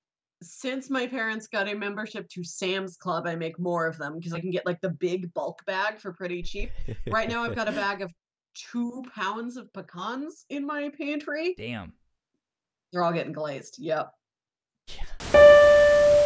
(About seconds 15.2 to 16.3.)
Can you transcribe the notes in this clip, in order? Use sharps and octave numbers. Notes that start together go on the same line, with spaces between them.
D5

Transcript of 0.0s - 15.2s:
since my parents got a membership to Sam's Club, I make more of them because I can get like the big bulk bag for pretty cheap. Right now, I've got a bag of two pounds of pecans in my pantry. Damn. They're all getting glazed. Yep. Yeah,